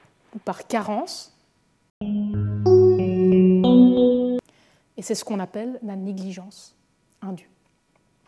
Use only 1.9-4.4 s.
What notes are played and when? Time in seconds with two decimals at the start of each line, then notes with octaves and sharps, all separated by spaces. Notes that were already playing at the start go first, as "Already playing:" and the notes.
2.01 G#3
2.34 G#2
2.66 F#4
2.99 F#3
3.32 F#3
3.64 B3
3.97 B3